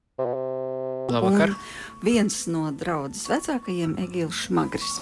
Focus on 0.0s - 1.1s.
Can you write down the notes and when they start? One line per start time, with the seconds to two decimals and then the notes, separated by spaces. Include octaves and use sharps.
0.18 C3
0.26 B2
0.34 C3